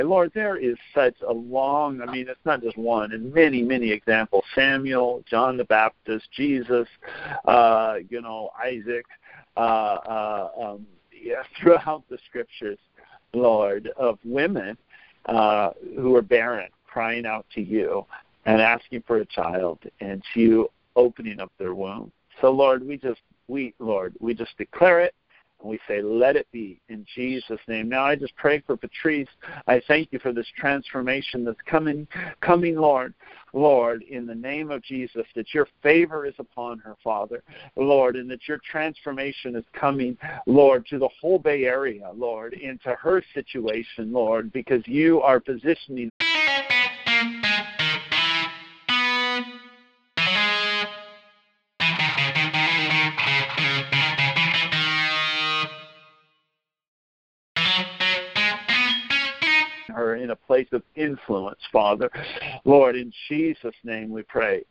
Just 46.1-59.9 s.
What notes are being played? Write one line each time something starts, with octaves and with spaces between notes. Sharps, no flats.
E4
D#4
C#4
B3
A#3
G#3
D#3
D#3
E3
B3
E3
F#3
G#3
E3
D#3
C#3
D#3
D#3
E3
D#3
D#3
C#3
D#3
C#3
C#3
D#3
C#3
E3
E3
D#3
E3
F#3
F#3
G#3
A#3
B3
C#4
E4
D#4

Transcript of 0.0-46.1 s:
Lord, there is such a long, I mean, it's not just one, and many, many examples Samuel, John the Baptist, Jesus, uh, you know, Isaac, uh, uh, um, yeah, throughout the scriptures, Lord, of women uh, who are barren crying out to you and asking for a child and you opening up their womb. So, Lord, we just, we, Lord, we just declare it and we say, let it be in Jesus' name. Now I just pray for Patrice. I thank you for this transformation that's coming, coming, Lord. Lord, in the name of Jesus, that your favor is upon her, Father, Lord, and that your transformation is coming, Lord, to the whole Bay Area, Lord, into her situation, Lord, because you are positioning